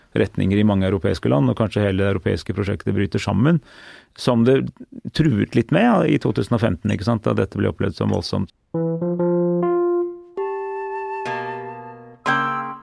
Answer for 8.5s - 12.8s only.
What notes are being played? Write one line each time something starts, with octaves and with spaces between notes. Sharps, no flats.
E3
F3
F3
F4
G4 A5
B2 A#3
C#3 A#3 G5 C6 E6